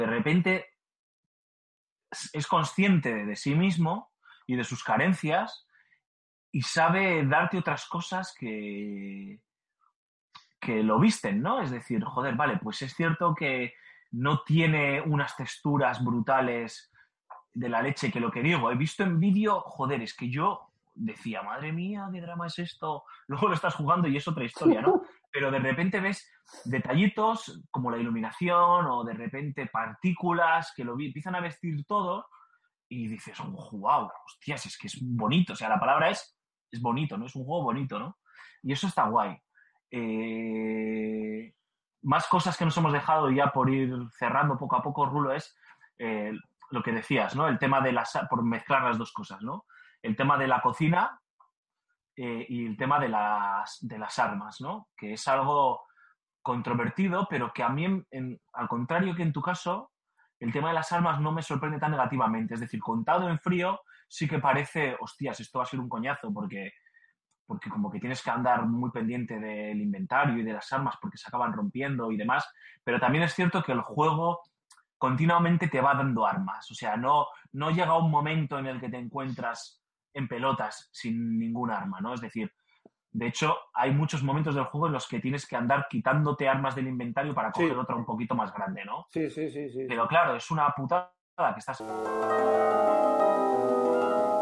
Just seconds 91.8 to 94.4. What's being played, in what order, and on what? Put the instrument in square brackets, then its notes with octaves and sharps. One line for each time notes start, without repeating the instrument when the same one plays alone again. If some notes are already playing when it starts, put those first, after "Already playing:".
Already playing: [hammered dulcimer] A2 A#4
F#3
A3 C5
A2 E5
D#5
C4 C#5
F3 F#5
G#3 F5
D3 E5
C4 D#5
G3 D#5
C4
B2
B2
E3 E5
F5
G#3 E5
D#5
C#3